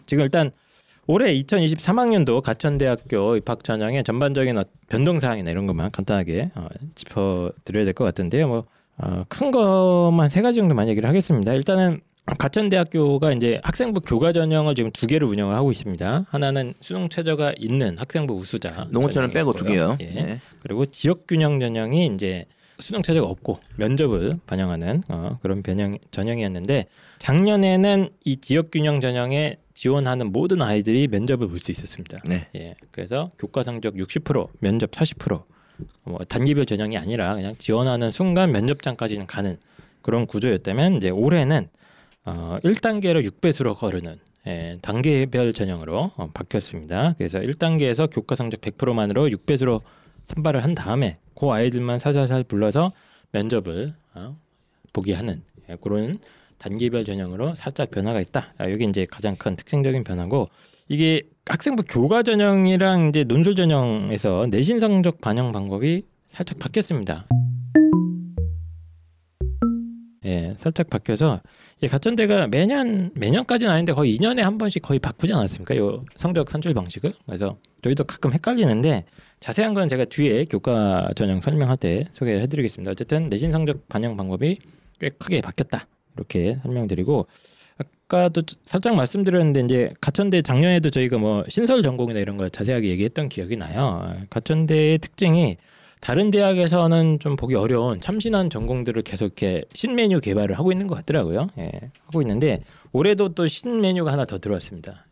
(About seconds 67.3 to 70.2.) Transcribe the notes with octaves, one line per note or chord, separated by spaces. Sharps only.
B2
D#4
F3
E2
C2
A#3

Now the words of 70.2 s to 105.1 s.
예, 살짝 바뀌어서 이 가천대가 매년 매년까지는 아닌데 거의 2년에 한 번씩 거의 바꾸지 않았습니까? 요 성적 산출 방식을. 그래서 저희도 가끔 헷갈리는데 자세한 건 제가 뒤에 교과 전형 설명할 때 소개해 드리겠습니다. 어쨌든 내신 성적 반영 방법이 꽤 크게 바뀌었다. 이렇게 설명드리고 아까도 살짝 말씀드렸는데 이제 가천대 작년에도 저희가 뭐 신설 전공이나 이런 걸 자세하게 얘기했던 기억이 나요. 가천대의 특징이 다른 대학에서는 좀 보기 어려운 참신한 전공들을 계속 이렇게 신메뉴 개발을 하고 있는 것 같더라고요. 예, 하고 있는데 올해도 또 신메뉴가 하나 더 들어왔습니다.